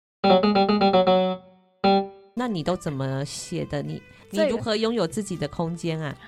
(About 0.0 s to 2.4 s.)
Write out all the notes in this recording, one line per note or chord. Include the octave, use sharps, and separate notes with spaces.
G3
F#3
G#3
G3
G#3
G3
F#3
F#3
G3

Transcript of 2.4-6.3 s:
那你都怎么写的？你你如何拥有自己的空间啊？